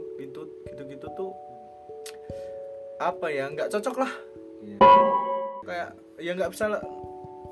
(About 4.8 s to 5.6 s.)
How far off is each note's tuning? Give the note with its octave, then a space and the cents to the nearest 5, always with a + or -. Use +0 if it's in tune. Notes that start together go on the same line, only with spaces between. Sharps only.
C#5 -25 B5 -5